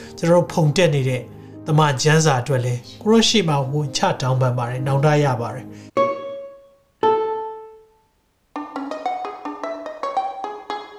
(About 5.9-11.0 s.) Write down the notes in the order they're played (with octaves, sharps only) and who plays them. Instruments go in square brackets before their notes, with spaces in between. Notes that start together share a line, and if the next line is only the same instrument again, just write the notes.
[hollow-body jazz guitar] C#5
A4
[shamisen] D4
C#4
D#5
F#5
G#4
D4
E5
D#5
C#5
G5
G#4
G#4